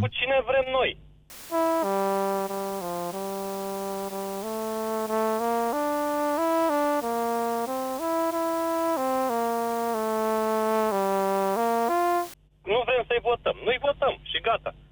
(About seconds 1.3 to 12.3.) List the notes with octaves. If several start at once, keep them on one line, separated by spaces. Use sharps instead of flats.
E4
G3
G3
F3
G3
G3
A3
A3
A#3
D4
E4
D4
A#3
C4
E4
E4
C4
A#3
A3
G3
A#3
F4